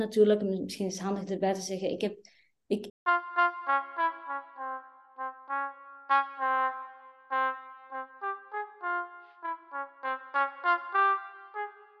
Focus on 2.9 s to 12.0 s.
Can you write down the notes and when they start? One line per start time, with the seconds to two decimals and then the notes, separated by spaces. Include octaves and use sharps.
3.07 F4
3.37 F4
3.67 C#4
3.98 E4
4.28 C#4
4.58 C4
5.19 C4
5.49 C#4
6.10 C#4
6.40 C4
7.31 C4
7.92 C4
8.22 G4
8.52 G#4
8.83 F4
9.43 E4
9.73 C#4
10.04 C4
10.34 C#4
10.64 F4
10.94 G4
11.55 G#4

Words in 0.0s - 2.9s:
natuurlijk, misschien is het handig erbij te zeggen, ik, heb, ik,